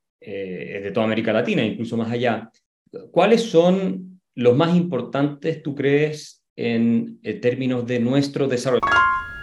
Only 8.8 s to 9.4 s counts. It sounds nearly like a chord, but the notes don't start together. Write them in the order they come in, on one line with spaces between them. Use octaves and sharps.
C#6 G#6 F6 C6